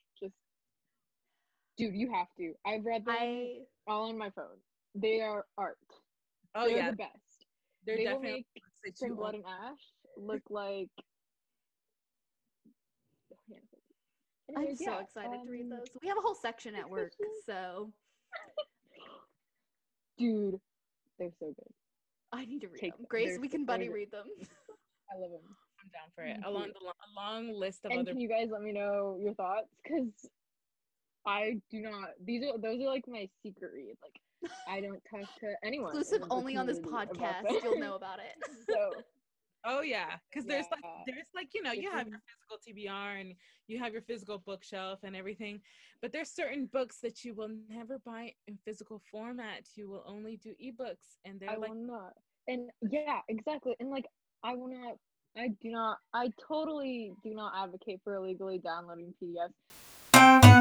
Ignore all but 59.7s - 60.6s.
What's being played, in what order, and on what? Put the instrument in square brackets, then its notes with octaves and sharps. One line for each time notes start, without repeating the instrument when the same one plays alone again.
[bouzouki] C4 G5
[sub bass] G#2 [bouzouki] B3 F#5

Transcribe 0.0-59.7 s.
just dude you have to. I've read them I all on my phone. They are art. Oh they're yeah, the best. They're they will make books that from blood and ash look like I'm Anyways, so yeah, excited to read um, those. We have a whole section at work, so dude they're so good I need to read Take them. them. Grace, They're we can so buddy good. read them. i love them I'm down for it. Thank Along the lo- a long list of and other can you guys let me know your thoughts because i do not these are those are like my secret read like i don't talk to anyone Exclusive only on this podcast. You'll know about it. so Oh yeah, because there's like there's like you know you have mm-hmm. your physical TBR and you have your physical bookshelf and everything, but there's certain books that you will never buy in physical format. You will only do ebooks, and they're i like will not. And yeah exactly. And like i will not i do not i totally do not advocate for illegally downloading pdfs